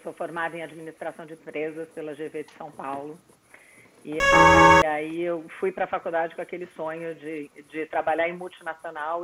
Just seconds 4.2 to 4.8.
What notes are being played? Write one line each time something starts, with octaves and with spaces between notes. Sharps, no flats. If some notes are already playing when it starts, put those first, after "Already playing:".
Already playing: C#5
E2
E2